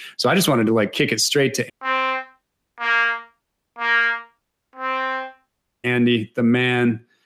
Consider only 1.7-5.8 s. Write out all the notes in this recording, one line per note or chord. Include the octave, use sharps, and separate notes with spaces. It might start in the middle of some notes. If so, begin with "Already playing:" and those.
C4
A#3
A#3
C4